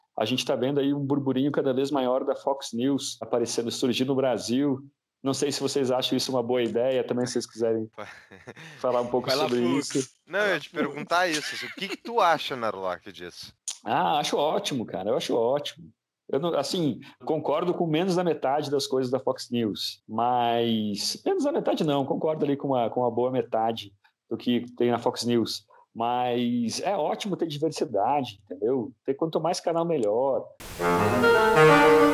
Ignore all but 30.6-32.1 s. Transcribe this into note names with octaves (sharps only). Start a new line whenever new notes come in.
F2
G#2
B2
A#4
A3
D#3
D4
D#3
D4